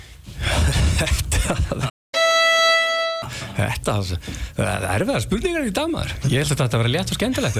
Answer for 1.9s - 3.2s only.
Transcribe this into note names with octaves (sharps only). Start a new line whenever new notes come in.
E5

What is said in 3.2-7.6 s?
þetta það er erfiðar spurningar í dagmaður ég held að þetta verði létt og skemmtilegt.